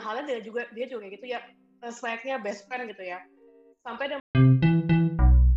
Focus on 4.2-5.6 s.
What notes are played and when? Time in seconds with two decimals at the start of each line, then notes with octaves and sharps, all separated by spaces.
4.35 C3
4.62 E3
4.89 E3
5.19 B1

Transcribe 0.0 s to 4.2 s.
halnya dia juga dia juga kayak gitu ya sebaiknya best friend gitu ya. Sampai ada